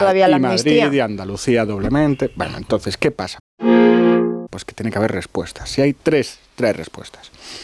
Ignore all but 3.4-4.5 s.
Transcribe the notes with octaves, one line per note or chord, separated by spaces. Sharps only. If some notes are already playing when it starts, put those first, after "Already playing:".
F3 A#3 G#4